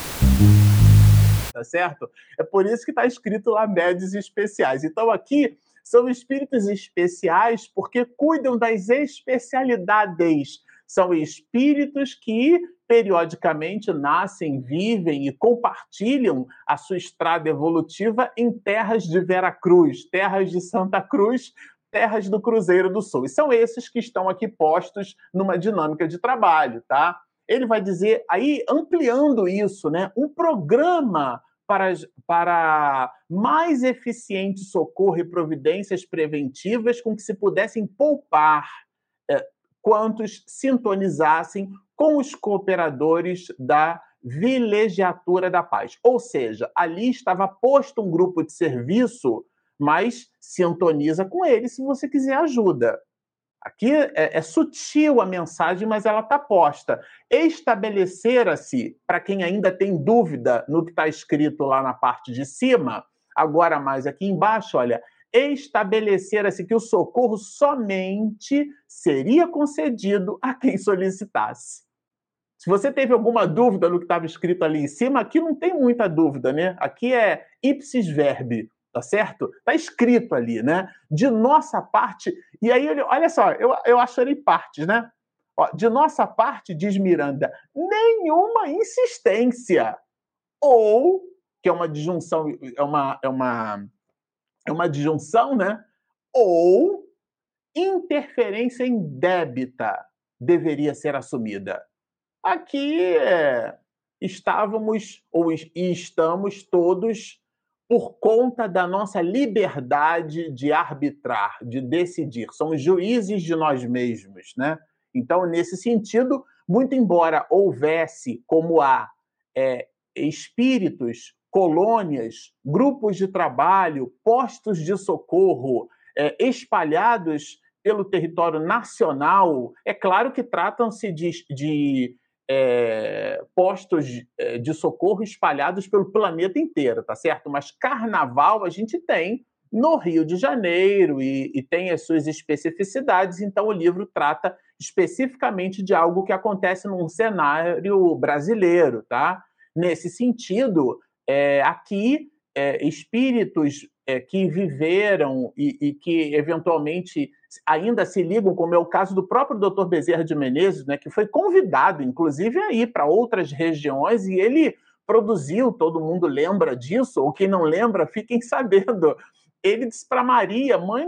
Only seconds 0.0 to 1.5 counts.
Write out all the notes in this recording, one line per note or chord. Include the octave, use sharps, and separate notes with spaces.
C2
G#2
G#1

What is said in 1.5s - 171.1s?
tá certo? É por isso que está escrito lá médios especiais. Então aqui são espíritos especiais porque cuidam das especialidades. São espíritos que periodicamente nascem, vivem e compartilham a sua estrada evolutiva em terras de Vera Cruz, terras de Santa Cruz, terras do Cruzeiro do Sul. E são esses que estão aqui postos numa dinâmica de trabalho, tá? Ele vai dizer, aí ampliando isso, né, um programa para, para mais eficiente socorro e providências preventivas com que se pudessem poupar é, quantos sintonizassem com os cooperadores da vilegiatura da paz. Ou seja, ali estava posto um grupo de serviço mas sintoniza com ele se você quiser ajuda. Aqui é, é sutil a mensagem, mas ela está posta. Estabelecer-se, para quem ainda tem dúvida no que está escrito lá na parte de cima, agora mais aqui embaixo, olha, estabelecer-se que o socorro somente seria concedido a quem solicitasse. Se você teve alguma dúvida no que estava escrito ali em cima, aqui não tem muita dúvida, né? Aqui é ipsis verbi, tá certo? Tá escrito ali, né? De nossa parte, e aí olha só, eu, eu ele partes, né? Ó, de nossa parte, diz Miranda, nenhuma insistência. Ou, que é uma disjunção, é uma, é uma, é uma disjunção, né? Ou interferência indébita deveria ser assumida. Aqui é, estávamos ou estamos todos por conta da nossa liberdade de arbitrar, de decidir. Somos juízes de nós mesmos, né? Então, nesse sentido, muito embora houvesse, como há, é, espíritos, colônias, grupos de trabalho, postos de socorro é, espalhados pelo território nacional, é claro que tratam-se de, de é, postos é, de socorro espalhados pelo planeta inteiro, tá certo? Mas carnaval a gente tem no Rio de Janeiro e, e, tem as suas especificidades, então o livro trata especificamente de algo que acontece num cenário brasileiro, tá? Nesse sentido, é, aqui, é, espíritos é, que viveram e, e, que eventualmente ainda se ligam, como é o caso do próprio Dr. Bezerra de Menezes, né, que foi convidado, inclusive, a ir para outras regiões e ele produziu, todo mundo lembra disso, ou quem não lembra, fiquem sabendo. Ele disse para Maria, mãe